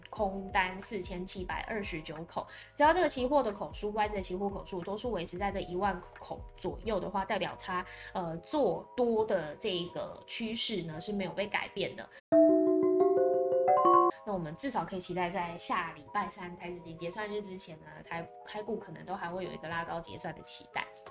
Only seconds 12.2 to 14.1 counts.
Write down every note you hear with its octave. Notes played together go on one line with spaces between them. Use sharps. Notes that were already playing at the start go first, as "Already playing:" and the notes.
D#4 E5
F#4
F#4
F#4
G4 F5
C5
C5
C5
D5 F#5
C6
F4 C#6
C6